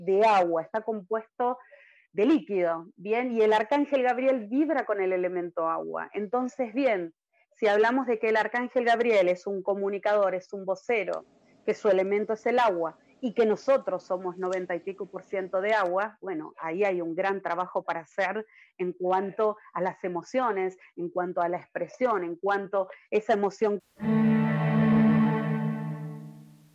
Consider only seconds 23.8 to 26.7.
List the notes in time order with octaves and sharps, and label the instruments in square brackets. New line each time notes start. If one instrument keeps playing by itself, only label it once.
[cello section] D3 D#3 A3